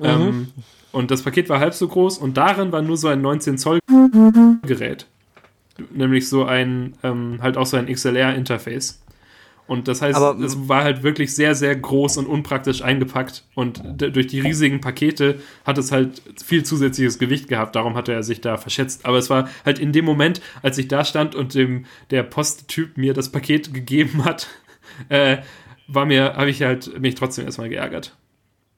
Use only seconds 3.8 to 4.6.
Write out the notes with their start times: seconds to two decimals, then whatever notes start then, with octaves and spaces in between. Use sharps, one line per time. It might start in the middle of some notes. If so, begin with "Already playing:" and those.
3.90 C4
4.13 A3
4.34 A#3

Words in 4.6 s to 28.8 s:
Gerät. Nämlich so ein, ähm, halt auch so ein XLR-Interface. Und das heißt, Aber, es war halt wirklich sehr, sehr groß und unpraktisch eingepackt. Und durch die riesigen Pakete hat es halt viel zusätzliches Gewicht gehabt. Darum hatte er sich da verschätzt. Aber es war halt in dem Moment, als ich da stand und dem, der Posttyp mir das Paket gegeben hat, äh, war mir, habe ich halt mich trotzdem erstmal geärgert.